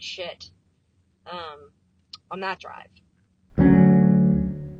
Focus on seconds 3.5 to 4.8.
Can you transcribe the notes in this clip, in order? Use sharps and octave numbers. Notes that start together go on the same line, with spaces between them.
D2 F#3 G3 C#4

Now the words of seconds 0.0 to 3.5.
shit um, on that drive.